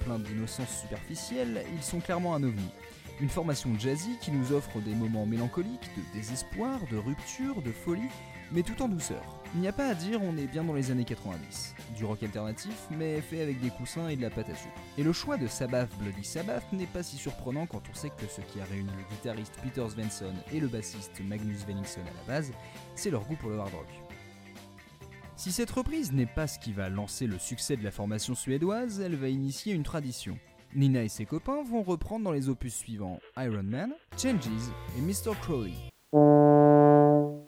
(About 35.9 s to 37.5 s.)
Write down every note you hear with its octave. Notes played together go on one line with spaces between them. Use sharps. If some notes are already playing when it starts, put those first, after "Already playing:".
D3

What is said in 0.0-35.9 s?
plein d'innocence superficielle, ils sont clairement un ovni. Une formation jazzy qui nous offre des moments mélancoliques, de désespoir, de rupture, de folie, mais tout en douceur. Il n'y a pas à dire, on est bien dans les années 90. Du rock alternatif, mais fait avec des coussins et de la pâte à sucre. Et le choix de Sabbath Bloody Sabbath n'est pas si surprenant quand on sait que ce qui a réuni le guitariste Peter Svensson et le bassiste Magnus Venningsson à la base, c'est leur goût pour le hard rock. Si cette reprise n'est pas ce qui va lancer le succès de la formation suédoise, elle va initier une tradition. Nina et ses copains vont reprendre dans les opus suivants Iron Man, Changes et Mr. Crowley,